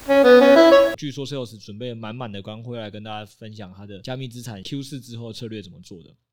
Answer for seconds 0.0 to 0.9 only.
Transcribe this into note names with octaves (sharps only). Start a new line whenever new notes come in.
C#4
B3
C#4
E4
C#5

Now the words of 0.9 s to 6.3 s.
据说 Sales 准备满满的干货来跟大家分享他的加密资产 Q 四之后策略怎么做的。